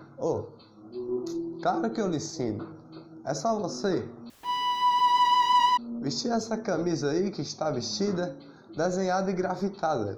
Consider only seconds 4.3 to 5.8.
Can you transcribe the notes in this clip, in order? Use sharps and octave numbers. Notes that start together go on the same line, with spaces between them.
B5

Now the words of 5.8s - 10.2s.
vestir essa camisa aí que está vestida, desenhada e grafitada.